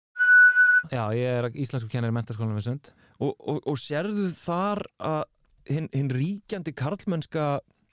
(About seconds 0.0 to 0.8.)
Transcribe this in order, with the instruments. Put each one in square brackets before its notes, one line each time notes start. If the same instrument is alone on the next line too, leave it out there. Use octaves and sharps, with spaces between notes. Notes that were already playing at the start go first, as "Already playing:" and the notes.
[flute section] F#6